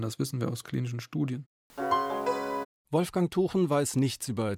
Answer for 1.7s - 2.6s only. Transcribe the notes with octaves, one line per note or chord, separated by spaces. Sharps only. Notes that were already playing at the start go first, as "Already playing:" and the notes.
C#3 F#4 B4
G#4 C6
F#3 G#3 G#4
B4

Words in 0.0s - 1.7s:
Das wissen wir aus klinischen Studien.